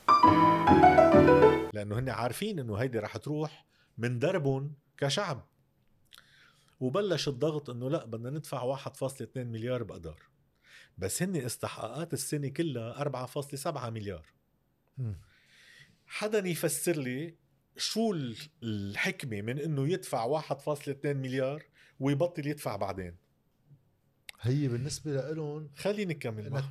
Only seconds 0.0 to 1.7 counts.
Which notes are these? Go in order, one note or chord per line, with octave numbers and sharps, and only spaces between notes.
D6
A1 G#2 E3 B5
E2 D3 F#3 G#5
F#5
E5
E2 D3 F#3 D5
B4
A4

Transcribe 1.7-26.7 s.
لأنه هن عارفين إنه هيدي رح تروح من دربهم كشعب. وبلش الضغط إنه لأ بدنا ندفع 1.2 مليار بقدر. بس هن استحقاقات السنة كلها 4.7 مليار. حدا يفسر لي شو ال- الحكمة من إنه يدفع 1.2 مليار ويبطل يدفع بعدين؟ هي بالنسبة لهم خليني نكمل إنك.